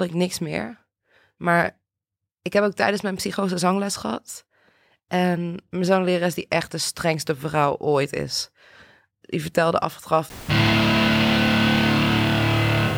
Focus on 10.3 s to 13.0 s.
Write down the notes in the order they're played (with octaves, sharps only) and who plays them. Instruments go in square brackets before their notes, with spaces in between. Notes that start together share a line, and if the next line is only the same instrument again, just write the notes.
[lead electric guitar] D2 A2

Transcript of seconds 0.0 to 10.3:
ik niks meer. Maar ik heb ook tijdens mijn psychose zangles gehad. En mijn zanglerares, die echt de strengste vrouw ooit is, die vertelde achteraf